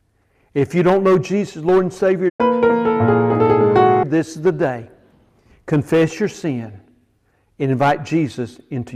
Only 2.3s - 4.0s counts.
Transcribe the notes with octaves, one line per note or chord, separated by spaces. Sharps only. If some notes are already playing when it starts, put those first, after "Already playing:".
A#3 B4
A#4
A#3
A4
A#2
G#4
G#2 G#4
A4
G#4
G#3
F#4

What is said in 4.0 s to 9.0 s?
this is the day. Confess your sin and invite Jesus into